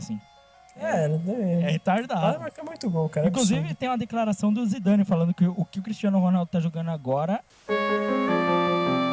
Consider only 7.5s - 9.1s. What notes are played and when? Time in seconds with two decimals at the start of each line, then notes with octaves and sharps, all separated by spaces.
7.69 G#3 C#5
7.89 G#3
7.98 C#5
8.08 C4
8.27 F3 D5
8.47 F3
8.67 F3
8.86 C3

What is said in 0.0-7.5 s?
assim. É, É é. Retardado. marcar muito gol, cara. Inclusive, absurdo. tem uma declaração do Zidane falando que o que o Cristiano Ronaldo tá jogando agora